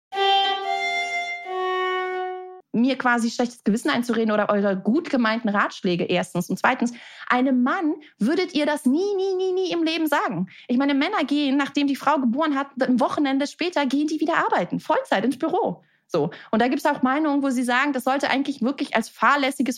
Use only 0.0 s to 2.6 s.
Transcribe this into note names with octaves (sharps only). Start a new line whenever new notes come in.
G4
F5
F#4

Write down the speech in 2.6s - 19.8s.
Mir quasi schlechtes Gewissen einzureden oder eure gut gemeinten Ratschläge erstens. Und zweitens, einem Mann würdet ihr das nie, nie, nie, nie im Leben sagen. Ich meine, Männer gehen, nachdem die Frau geboren hat, am Wochenende später gehen die wieder arbeiten, Vollzeit ins Büro. So. Und da gibt es auch Meinungen, wo sie sagen, das sollte eigentlich wirklich als fahrlässiges